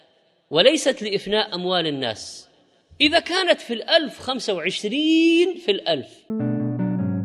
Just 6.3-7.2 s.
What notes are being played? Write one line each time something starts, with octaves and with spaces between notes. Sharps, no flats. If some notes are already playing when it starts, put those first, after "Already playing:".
Already playing: A3
B2 D4
B2
F#3 D4
G#2 C#4